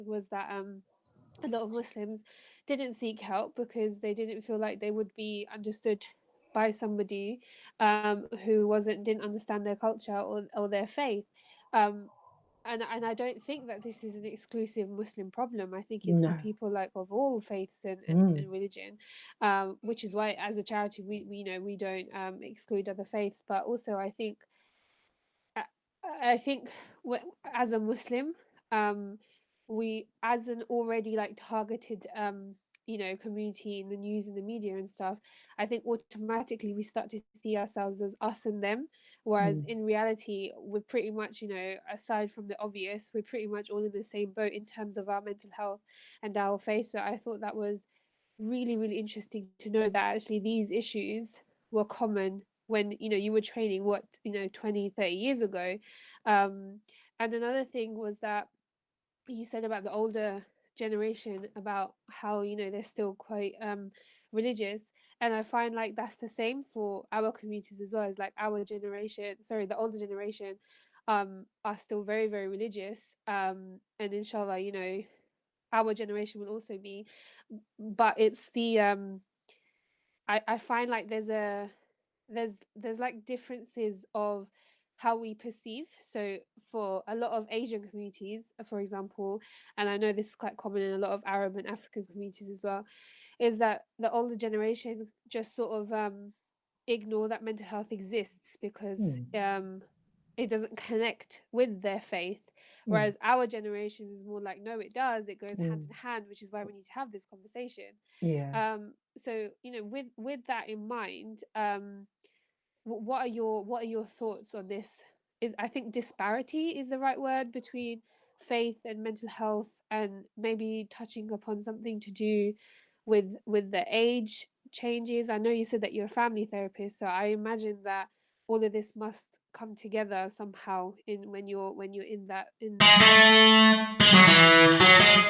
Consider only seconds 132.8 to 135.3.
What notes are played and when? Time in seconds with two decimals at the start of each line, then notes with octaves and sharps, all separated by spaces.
132.81 G#3
133.01 A3
134.01 G#3
134.14 F#3
134.28 E3
134.80 F#3
135.00 G#3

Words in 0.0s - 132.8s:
was that um a lot of Muslims didn't seek help because they didn't feel like they would be understood by somebody um, who wasn't didn't understand their culture or, or their faith. Um, and and I don't think that this is an exclusive Muslim problem. I think it's for people like of all faiths and, and, mm, and religion, um, which is why as a charity we, we you know we don't um, exclude other faiths. But also I think I, I think as a Muslim, um, we as an already like targeted um you know community in the news and the media and stuff i think automatically we start to see ourselves as us and them. Whereas mm, in reality we're pretty much you know aside from the obvious we're pretty much all in the same boat in terms of our mental health and our face so i thought that was really really interesting to know that actually these issues were common when you know you were training what you know 20 30 years ago. Um and another thing was that you said about the older generation about how you know they're still quite um religious and i find like that's the same for our communities as well as like our generation sorry the older generation um are still very very religious um and inshallah you know our generation will also be but it's the um i i find like there's a there's there's like differences of how we perceive so for a lot of asian communities for example and i know this is quite common in a lot of arab and african communities as well is that the older generation just sort of um ignore that mental health exists because Mm, um it doesn't connect with their faith mm, whereas our generation is more like no it does it goes hand mm. in hand which is why we need to have this conversation Yeah. um so you know with with that in mind um what are your what are your thoughts on this? Is i think disparity is the right word between faith and mental health and maybe touching upon something to do with with the age changes. I know you said that you're a family therapist so i imagine that all of this must come together somehow in when you're when you're in that in